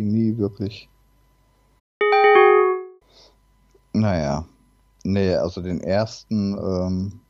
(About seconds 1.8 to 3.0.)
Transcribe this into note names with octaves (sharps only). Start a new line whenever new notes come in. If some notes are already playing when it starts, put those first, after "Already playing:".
G#4
G5
G#4
F#4